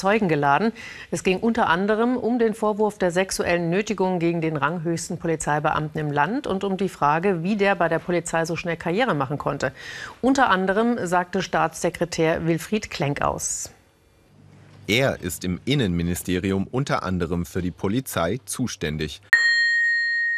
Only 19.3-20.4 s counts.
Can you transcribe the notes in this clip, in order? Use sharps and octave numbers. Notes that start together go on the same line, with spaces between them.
A#6